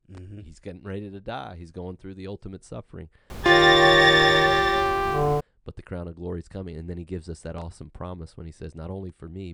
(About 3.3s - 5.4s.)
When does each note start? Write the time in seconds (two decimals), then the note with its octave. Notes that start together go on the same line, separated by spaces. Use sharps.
3.46 D#3 F4 G4 C#5 A6 A#6
5.08 D3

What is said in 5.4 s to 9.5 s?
but the crown of glory is coming. And then he gives us that awesome promise when he says, Not only for me,